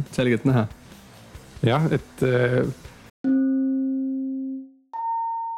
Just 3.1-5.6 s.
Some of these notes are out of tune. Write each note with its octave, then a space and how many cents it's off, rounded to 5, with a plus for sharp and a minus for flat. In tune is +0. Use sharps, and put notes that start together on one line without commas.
C4 +25
A#5 -30